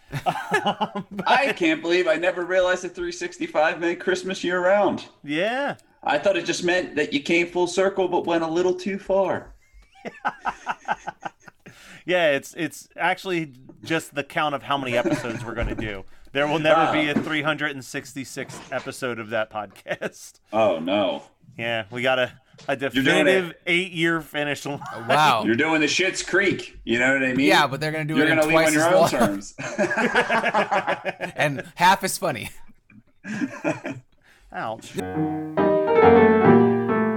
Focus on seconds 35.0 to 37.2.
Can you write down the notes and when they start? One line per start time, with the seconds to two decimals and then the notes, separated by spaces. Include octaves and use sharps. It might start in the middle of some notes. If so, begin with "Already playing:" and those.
Already playing: F#2
35.15 D#3
35.57 G3 D#4 D#5
35.87 A#4
35.95 A4
36.02 F#2 A#3 A#4
36.15 A3 A4
36.41 F#4
36.44 A#2 G3 G4
36.89 A3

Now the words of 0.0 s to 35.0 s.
I can't believe I never realized that 365 meant Christmas year round. Yeah. I thought it just meant that you came full circle but went a little too far. Yeah, it's it's actually just the count of how many episodes we're going to do. There will never be a 366th episode of that podcast. Oh no. Yeah, we got a a definitive eight year finish line. Wow. You're doing the Schitt's Creek. You know what I mean? yeah, but they're going to do you're it in gonna leave twice on your own long terms. and half as funny. Ouch.